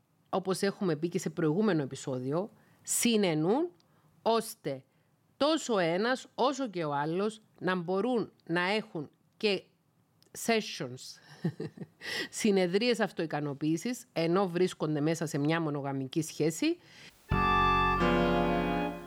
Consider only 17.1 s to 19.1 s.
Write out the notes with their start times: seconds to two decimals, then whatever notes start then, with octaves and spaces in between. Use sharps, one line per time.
17.31 F#1 F#4 G#4 A5 D6
18.00 C#3 F3 B3 D4 F4 G#5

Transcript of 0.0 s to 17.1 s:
όπως έχουμε πει και σε προηγούμενο επεισόδιο, συνενούν ώστε τόσο ένας όσο και ο άλλος να μπορούν να έχουν και sessions, συνεδρίες αυτοικανοποίησης, ενώ βρίσκονται μέσα σε μια μονογαμική σχέση,